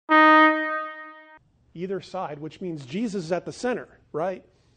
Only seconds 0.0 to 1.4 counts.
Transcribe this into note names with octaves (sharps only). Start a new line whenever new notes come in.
D#4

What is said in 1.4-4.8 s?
either side, which means Jesus is at the center, right?